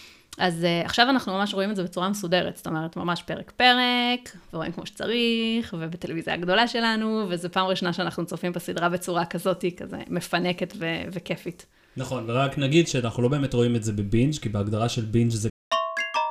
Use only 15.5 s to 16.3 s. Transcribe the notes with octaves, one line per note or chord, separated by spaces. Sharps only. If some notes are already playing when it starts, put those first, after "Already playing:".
E5 C6 C#6 F7 G7
G#6 C7 F7
D#5 A#5 B5 D6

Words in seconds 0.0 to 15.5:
אז uh, עכשיו אנחנו ממש רואים את זה בצורה מסודרת, זאת אומרת, ממש פרק-פרק, ורואים כמו שצריך, ובטלוויזיה הגדולה שלנו, וזו פעם ראשונה שאנחנו צופים בסדרה בצורה כזאת, כזה מפנקת ו- וכיפית. נכון, ורק נגיד שאנחנו לא באמת רואים את זה בבינג', כי בהגדרה של בינג' זה